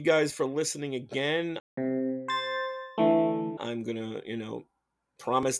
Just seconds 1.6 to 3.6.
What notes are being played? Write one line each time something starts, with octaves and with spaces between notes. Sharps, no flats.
C3
C5 A6
D3 E3 A3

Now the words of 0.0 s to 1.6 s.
guys for listening again.